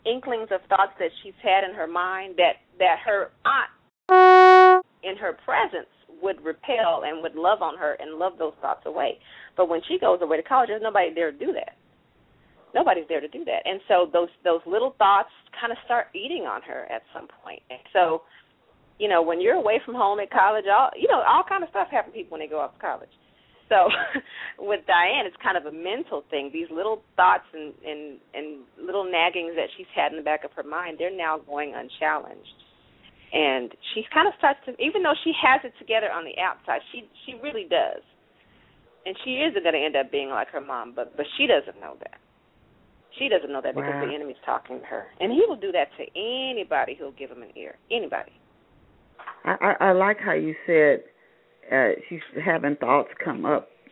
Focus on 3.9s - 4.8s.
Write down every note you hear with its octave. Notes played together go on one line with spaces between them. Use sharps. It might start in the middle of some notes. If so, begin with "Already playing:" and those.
F#4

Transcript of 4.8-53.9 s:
in her presence, would repel and would love on her and love those thoughts away. But when she goes away to college, there's nobody there to do that. Nobody's there to do that, and so those those little thoughts kind of start eating on her at some point. And so you know, when you're away from home at college, all you know, all kind of stuff happen to people when they go off to college. So with Diane, it's kind of a mental thing. These little thoughts and and and little naggings that she's had in the back of her mind, they're now going unchallenged. And she kind of starts to, even though she has it together on the outside, she she really does. And she isn't going to end up being like her mom, but but she doesn't know that. She doesn't know that because Wow. the enemy's talking to her, and he will do that to anybody who'll give him an ear. Anybody. I, I, I like how you said uh, she's having thoughts come up